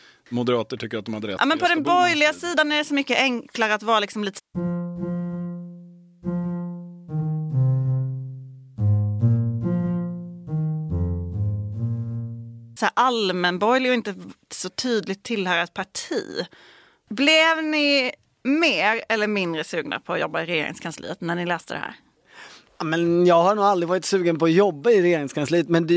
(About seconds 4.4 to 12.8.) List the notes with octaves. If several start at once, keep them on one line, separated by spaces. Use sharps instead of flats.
F3
F3
F3
D#3
C3
G#2
A#2
F3
D#3
F2
G#2
A#2